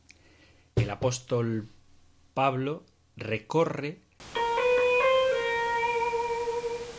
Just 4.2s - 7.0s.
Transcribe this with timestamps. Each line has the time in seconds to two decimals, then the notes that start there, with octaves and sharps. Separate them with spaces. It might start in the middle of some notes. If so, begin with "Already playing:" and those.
4.36 A#4
4.57 B4
4.78 B4
5.00 C5
5.32 A#4